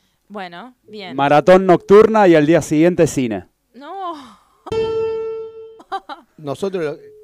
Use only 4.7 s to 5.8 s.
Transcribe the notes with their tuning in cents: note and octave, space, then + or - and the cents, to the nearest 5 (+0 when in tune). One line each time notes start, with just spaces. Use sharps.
A4 +25